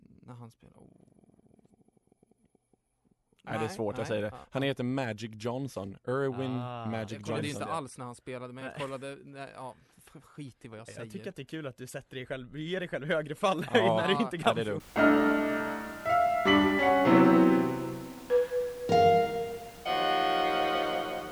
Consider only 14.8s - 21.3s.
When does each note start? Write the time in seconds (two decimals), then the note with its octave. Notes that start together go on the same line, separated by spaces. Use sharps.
14.96 C2 A3 D4 D#5 F6
16.06 E5 F5
16.45 G3 D4 D5 B6 F#7
16.79 C#4 F#5
17.05 C3 E3 F#3 B3 C4
18.30 B4
18.89 A#4 F5
19.86 D#2 F3 F#3 D#5 F#5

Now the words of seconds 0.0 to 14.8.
när han spelade. Oh. Nej, det är svårt, jag säger det. Ja. Han heter Magic Johnson. Irwin Ah. Magic Jag kollade Johnson. inte alls när han spelade, men jag Nej. kollade, nej, ja, skit i vad jag säger. Jag tycker att det är kul att du sätter dig själv, ger dig själv högre fall Ja, när du inte ja, kan dumt.